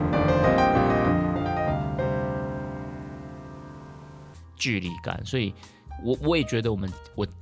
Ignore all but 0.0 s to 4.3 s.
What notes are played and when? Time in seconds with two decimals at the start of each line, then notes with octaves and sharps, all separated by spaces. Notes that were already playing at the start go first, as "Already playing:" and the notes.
Already playing: F1 D#2 D3 F3
0.13 F1 D#2 D3 F3 D5
0.28 C5
0.44 A#1 A#2 G3 C4 D#5
0.58 G5
0.74 A#1 A#2 G3 C4
0.90 D#5
1.05 F2 D3 F3 D#5
1.36 F3 F5
1.39 F2 D3
1.46 G5
1.57 D#5
1.66 D2 C3 G3 F5
1.99 C3 G3 C5